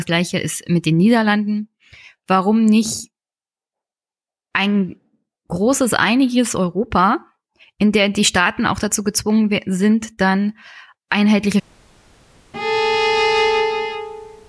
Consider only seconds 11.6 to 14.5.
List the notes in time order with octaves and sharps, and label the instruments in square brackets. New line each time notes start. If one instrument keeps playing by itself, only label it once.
[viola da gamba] G#4 A4